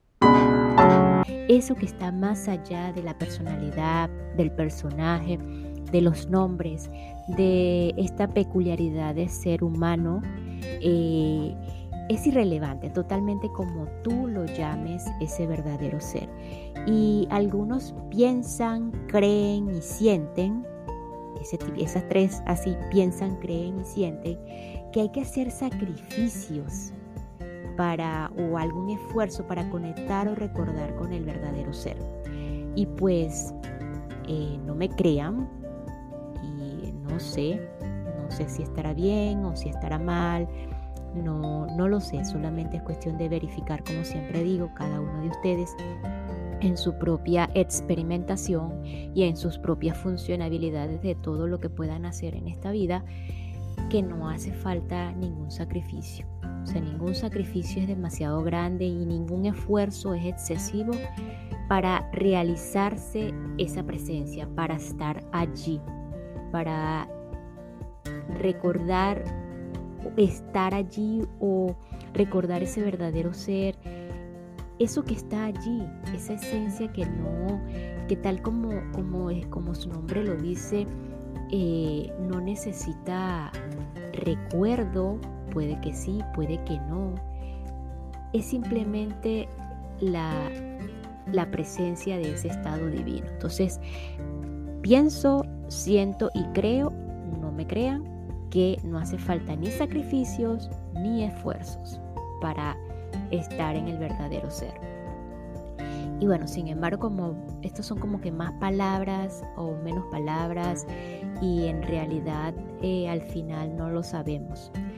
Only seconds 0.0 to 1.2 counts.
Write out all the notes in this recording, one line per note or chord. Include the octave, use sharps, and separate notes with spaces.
C#2 B2 G#3 D4 B5
D2 C#3 F#3 C#4 A5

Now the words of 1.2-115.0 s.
eso que está más allá de la personalidad, del personaje, de los nombres, de esta peculiaridad de ser humano, eh, es irrelevante, totalmente como tú lo llames ese verdadero ser. Y algunos piensan, creen y sienten, esas tres así piensan, creen y sienten, que hay que hacer sacrificios para o algún esfuerzo para conectar o recordar con el verdadero ser. Y pues eh, no me crean y no sé, no sé si estará bien o si estará mal. No, no lo sé, solamente es cuestión de verificar, como siempre digo, cada uno de ustedes en su propia experimentación y en sus propias funcionalidades de todo lo que puedan hacer en esta vida, que no hace falta ningún sacrificio. Sea, ningún sacrificio es demasiado grande y ningún esfuerzo es excesivo para realizarse esa presencia, para estar allí, para recordar estar allí o recordar ese verdadero ser, eso que está allí, esa esencia que no, que tal como, como, como su nombre lo dice, eh, no necesita recuerdo puede que sí, puede que no. Es simplemente la, la presencia de ese estado divino. Entonces, pienso, siento y creo, no me crean, que no hace falta ni sacrificios ni esfuerzos para estar en el verdadero ser. Y bueno, sin embargo, como estos son como que más palabras o menos palabras y en realidad eh, al final no lo sabemos.